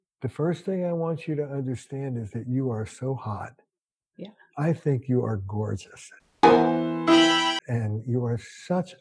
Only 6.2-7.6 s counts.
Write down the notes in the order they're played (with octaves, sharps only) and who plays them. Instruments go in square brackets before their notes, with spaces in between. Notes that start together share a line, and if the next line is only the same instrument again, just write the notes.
[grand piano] E3 C5 [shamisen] B3 A#4 G#5
[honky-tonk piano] E4 [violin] G5 B5